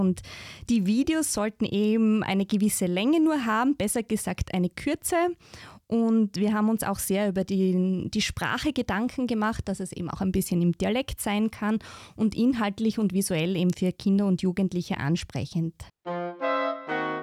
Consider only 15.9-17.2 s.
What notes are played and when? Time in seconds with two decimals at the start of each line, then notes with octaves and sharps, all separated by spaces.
16.06 F3
16.41 C#4 C5 D#5 E5
16.88 D#3 A#3 C4 F#4